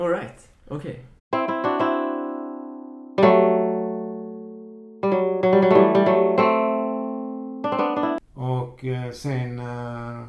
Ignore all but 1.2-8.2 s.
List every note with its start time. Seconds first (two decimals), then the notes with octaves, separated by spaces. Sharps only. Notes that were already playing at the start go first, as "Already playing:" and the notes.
1.33 C4 E4
1.48 C4 E4
1.64 D4 F#4
1.79 C4 E4
3.18 F#3 G3 A3
5.03 G3
5.12 F#3
5.43 F#3
5.53 G3
5.62 F#3
5.71 E3 G3 A3
5.95 G3
6.06 F#3 A3
6.38 A3 C4
7.64 D4
7.72 C4
7.79 B3 D4
7.96 D4
8.03 E4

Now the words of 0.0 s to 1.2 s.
All right. Okej.